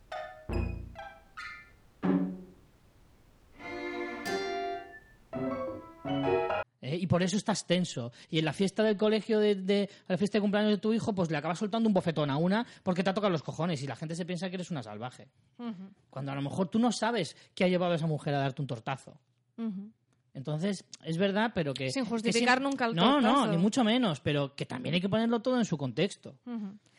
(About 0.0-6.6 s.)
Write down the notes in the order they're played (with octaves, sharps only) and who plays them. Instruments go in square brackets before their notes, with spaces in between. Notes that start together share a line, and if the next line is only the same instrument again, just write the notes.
[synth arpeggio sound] D#5 F5 F#5 A6
A#1 F2 A#2 D3 E4 D#7
E5 G5
D#6 F6 A6 B6 C7 D7
D3 F3 F#3 C#4 G4
[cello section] B3 D4 F4
[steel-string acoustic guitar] G4 F5 [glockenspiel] A6
[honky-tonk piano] C3 B3 E5
C5 C#6
E4
C#3 E5 F#5 F#7
F#4 A#4 E5 G#5
D#5 E5 G5 G#5 E6 F6